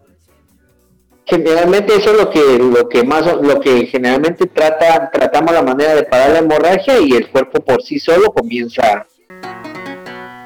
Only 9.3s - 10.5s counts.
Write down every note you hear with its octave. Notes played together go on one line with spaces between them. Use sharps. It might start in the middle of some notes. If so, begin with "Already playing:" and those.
Already playing: F#3
A#2 F#4
D#4
F#3
C#4
B2 B3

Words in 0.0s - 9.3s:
Generalmente eso es lo que, lo que más, lo que generalmente trata, tratamos la manera de parar la hemorragia y el cuerpo por sí solo comienza